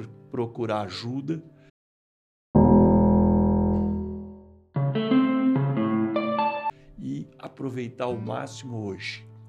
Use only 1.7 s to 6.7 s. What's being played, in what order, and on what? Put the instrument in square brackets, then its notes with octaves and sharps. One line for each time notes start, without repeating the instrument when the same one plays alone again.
[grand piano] E1
[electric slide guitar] C#3
A3
C4
C#3
A2
D5
A5